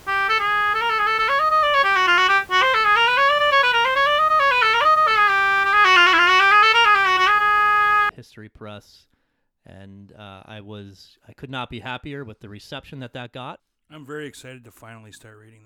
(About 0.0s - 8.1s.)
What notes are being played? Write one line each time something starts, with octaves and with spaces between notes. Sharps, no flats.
G4
A4
G#4
A4
A#4
A4
G#4
A4
A4
C#5
D#5
D#5
D5
C#5
G4
F#4
F4
F#4
G4
F#4
C5
A4
G#4
A#4
B4
C#5
D5
D5
C#5
B4
A#4
C5
C#5
D5
D#5
D#5
C#5
B4
A4
A#4
D5
D#5
D#5
A4
G#4
G4
G4
G#4
F#4
F4
F#4
E4
F4
F#4
G4
G#4
A4
A#4
G#4
G4
F#4
F#4
G#4
G#4